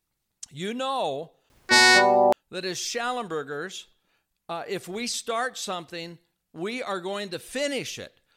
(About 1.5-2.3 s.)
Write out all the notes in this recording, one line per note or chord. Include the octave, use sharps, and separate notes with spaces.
B2 F#4
G3